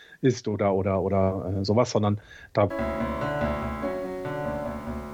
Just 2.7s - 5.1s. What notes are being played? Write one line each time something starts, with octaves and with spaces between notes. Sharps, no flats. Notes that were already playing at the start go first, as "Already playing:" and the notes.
Already playing: C#4 E4
D2
D2
D3
D2
D2
F#3 C#4
F#3
D3
D2
D2
D2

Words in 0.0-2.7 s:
ist oder, oder, oder äh, sowas, sondern da